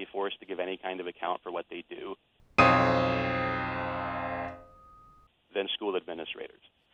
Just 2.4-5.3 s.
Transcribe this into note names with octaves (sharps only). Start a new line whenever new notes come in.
B1 F2 C4 C#5 D#6 D#7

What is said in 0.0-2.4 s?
be forced to give any kind of account for what they do